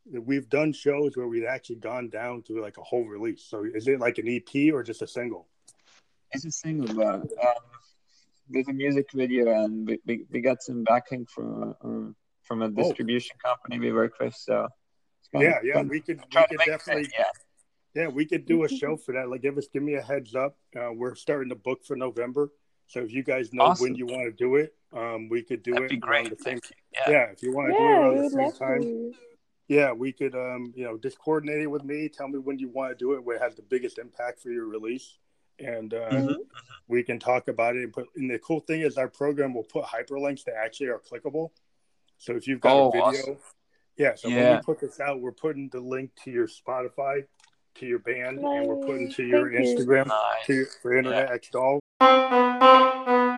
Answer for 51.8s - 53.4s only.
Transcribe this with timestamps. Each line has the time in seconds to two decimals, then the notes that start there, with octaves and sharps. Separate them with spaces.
52.01 C4
52.31 B3
52.61 C4
53.07 B3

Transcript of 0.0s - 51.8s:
We've done shows where we've actually gone down to like a whole release. So is it like an EP or just a single? it's a single, but um, there's a music video, and we, we, we got some backing from uh, from a distribution company we work with. So it's kinda- Yeah, yeah. kinda We could, we try could definitely. fit, yeah. Yeah, we could do a show for that. Like, give us, give me a heads up. Uh, we're starting to book for November, so if you guys know Awesome. when you want to do it, um, we could do That'd it be great. the same. Thank you. Yeah. Yeah, if you want to do it Yeah, around we the same time, to. yeah, we could, um, you know, just coordinate it with me. Tell me when you want to do it, where it has the biggest impact for your release, and uh, Mhm. we can talk about it. And put. And the cool thing is, our program will put hyperlinks that actually are clickable. So if you've got Oh, a video, awesome. Yeah. So when we put this out, we're putting the link to your Spotify, to your band, and we're putting to your Thank you. Instagram Nice. to for Internet X Doll.